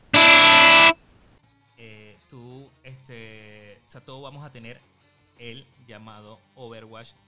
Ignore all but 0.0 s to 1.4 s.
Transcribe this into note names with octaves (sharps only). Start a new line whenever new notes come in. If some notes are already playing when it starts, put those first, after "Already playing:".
D4 E4